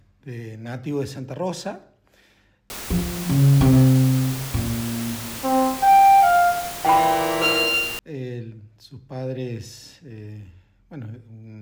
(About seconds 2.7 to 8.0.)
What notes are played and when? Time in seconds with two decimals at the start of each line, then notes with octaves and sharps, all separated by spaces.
2.90 F3
3.29 C#3
3.61 C3
4.54 A#2
5.44 C4
5.82 G5
6.22 F5
6.85 A#2 E3 G5 B5
7.42 A#4 F6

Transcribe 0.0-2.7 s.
de, nativo de Santa Rosa.